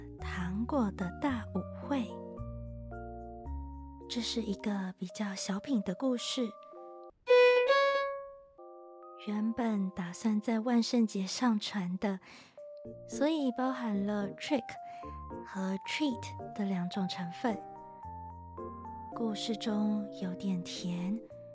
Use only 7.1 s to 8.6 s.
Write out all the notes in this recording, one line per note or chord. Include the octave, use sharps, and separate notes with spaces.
B4
C#5